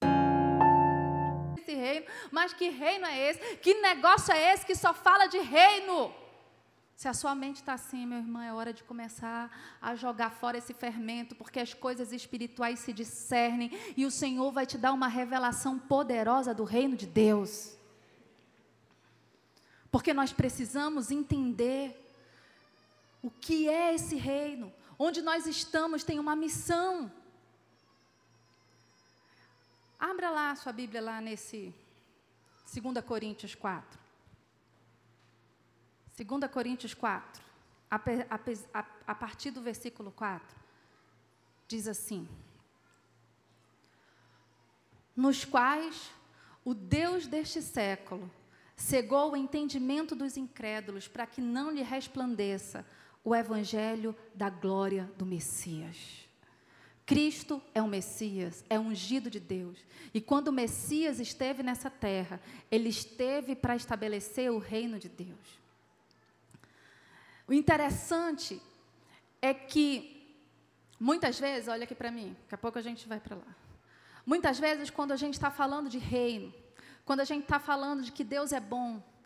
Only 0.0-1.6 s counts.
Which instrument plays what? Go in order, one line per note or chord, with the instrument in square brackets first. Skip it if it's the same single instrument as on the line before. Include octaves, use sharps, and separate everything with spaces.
[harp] F2 D3 [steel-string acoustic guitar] C#4
[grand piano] A5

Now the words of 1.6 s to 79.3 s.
esse reino? Mas que reino é esse? Que negócio é esse que só fala de reino? Se a sua mente está assim, meu irmão, é hora de começar a jogar fora esse fermento, porque as coisas espirituais se discernem e o Senhor vai te dar uma revelação poderosa do reino de Deus. Porque nós precisamos entender o que é esse reino, onde nós estamos tem uma missão. Abra lá a sua Bíblia lá nesse 2 Coríntios 4. 2 Coríntios 4, a, a, a partir do versículo 4, diz assim: Nos quais o Deus deste século cegou o entendimento dos incrédulos para que não lhe resplandeça o evangelho da glória do Messias. Cristo é o Messias, é ungido de Deus. E quando o Messias esteve nessa terra, ele esteve para estabelecer o reino de Deus. O interessante é que, muitas vezes, olha aqui para mim, daqui a pouco a gente vai para lá. Muitas vezes, quando a gente está falando de reino, quando a gente está falando de que Deus é bom,